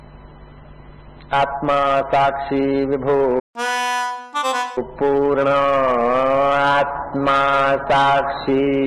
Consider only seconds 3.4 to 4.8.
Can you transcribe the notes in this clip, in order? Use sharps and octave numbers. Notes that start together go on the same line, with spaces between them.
B3
D4
C4
B3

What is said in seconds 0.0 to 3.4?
आत्मा साक्षी विभो